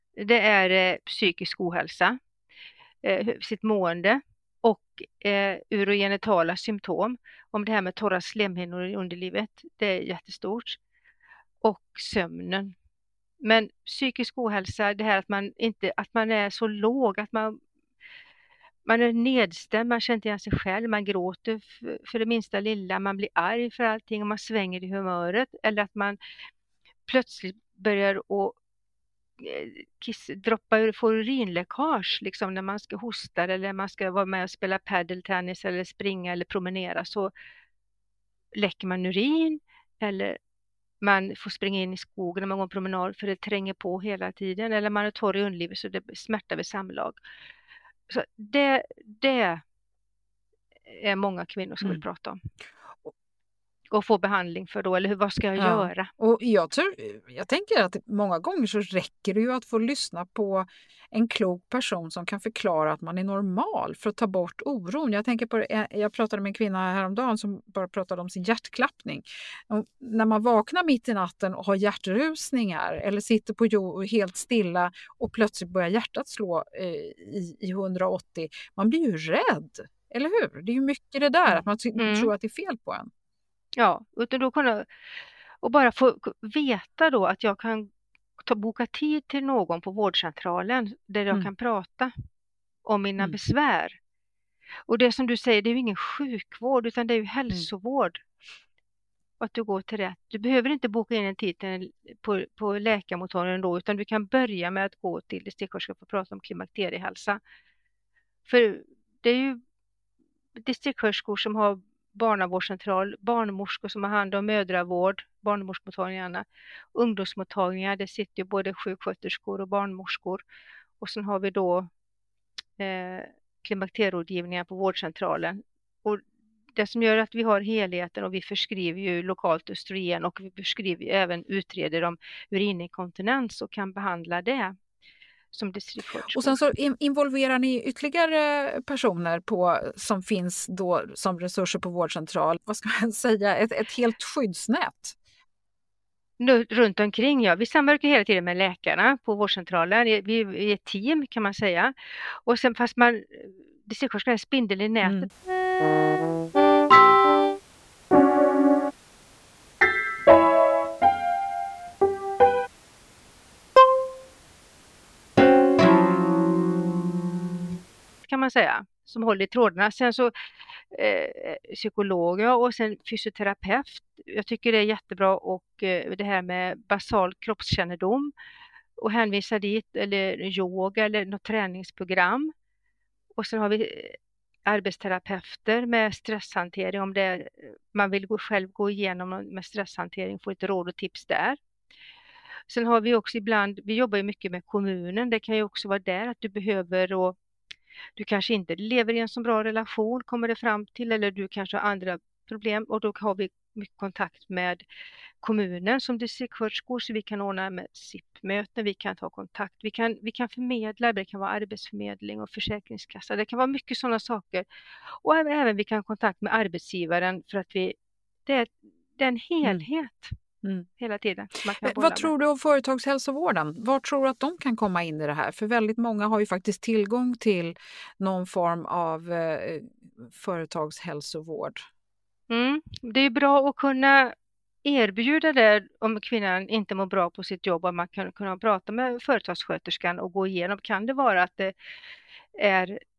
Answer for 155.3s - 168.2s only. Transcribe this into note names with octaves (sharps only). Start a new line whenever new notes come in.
F#4
D#3
E3
D4 G4
A#1 G4 C6 E6 B6
D4
C#4 D4 F#4
E6 G6 A6 B6 C7
E4 C#5 D#5 E5 G#5 B5
F5 G5
G4
B4 G5
C5
C4 C#4 F#4 C5 F#6
F3 F#3 E4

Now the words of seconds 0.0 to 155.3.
det är eh, psykisk ohälsa, sitt mående och eh, urogenitala symptom. Om det här med torra slemhinnor i underlivet, det är jättestort och sömnen. Men psykisk ohälsa, det här att man, inte, att man är så låg, att man, man är nedstämd, man känner inte igen sig själv, man gråter för, för det minsta lilla, man blir arg för allting och man svänger i humöret eller att man plötsligt börjar att kiss, droppa ur, får urinläckage liksom när man ska hosta eller man ska vara med och spela padeltennis eller springa eller promenera så läcker man urin eller man får springa in i skogen när man går en promenad för det tränger på hela tiden eller man är torr i underlivet så det smärtar vid samlag. Så det, det är många kvinnor som mm. vill prata om och få behandling för då, eller hur, vad ska jag ja. göra? Och jag, tror, jag tänker att många gånger så räcker det ju att få lyssna på en klok person som kan förklara att man är normal för att ta bort oron. Jag tänker på jag pratade med en kvinna häromdagen som bara pratade om sin hjärtklappning. Och när man vaknar mitt i natten och har hjärtrusningar eller sitter på jord helt stilla och plötsligt börjar hjärtat slå eh, i, i 180, man blir ju rädd. Eller hur? Det är ju mycket det där, att man mm. tror att det är fel på en. Ja, utan då kunna och bara få veta då att jag kan ta, boka tid till någon på vårdcentralen där jag mm. kan prata om mina mm. besvär. Och det som du säger, det är ju ingen sjukvård utan det är ju mm. hälsovård. Att du går till rätt. Du behöver inte boka in en tid på, på läkarmottagningen då utan du kan börja med att gå till distriktssköterska att prata om klimakteriehälsa. För det är ju distriktssköterskor som har barnavårdscentral, barnmorskor som har hand om mödravård, barnmorskemottagningarna, ungdomsmottagningar, det sitter ju både sjuksköterskor och barnmorskor. Och sen har vi då eh, klimakterierådgivningar på vårdcentralen. Och det som gör att vi har helheten och vi förskriver ju lokalt östrogen och vi förskriver ju även utreder om urininkontinens och kan behandla det som distriktssköterskor. Och sen så involverar ni ytterligare personer på, som finns då som resurser på vårdcentral, vad ska man säga, ett, ett helt skyddsnät? Nu, runt omkring, ja. Vi samverkar hela tiden med läkarna på vårdcentralen. Vi är ett team kan man säga. Och sen fast man, distriktssköterskan är spindeln i nätet mm.